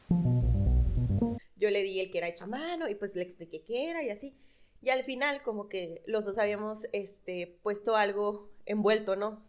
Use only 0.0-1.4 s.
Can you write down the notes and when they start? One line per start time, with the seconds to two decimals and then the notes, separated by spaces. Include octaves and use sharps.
0.10 F3
0.25 B2
0.42 A#1
0.54 G2
0.66 B1
0.85 F1
0.97 B2
1.09 G2
1.21 A#3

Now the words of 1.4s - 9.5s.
yo le di el que era hecho a mano y pues le expliqué qué era y así. Y al final como que los dos habíamos este, puesto algo envuelto, ¿no?